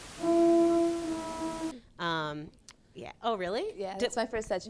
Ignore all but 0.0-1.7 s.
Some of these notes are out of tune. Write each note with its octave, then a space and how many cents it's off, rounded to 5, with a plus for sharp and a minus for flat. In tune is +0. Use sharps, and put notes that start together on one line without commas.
E4 +40
E4 -25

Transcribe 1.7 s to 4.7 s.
um, "Yeah, oh really? yeah, Did- that's my first tattoo.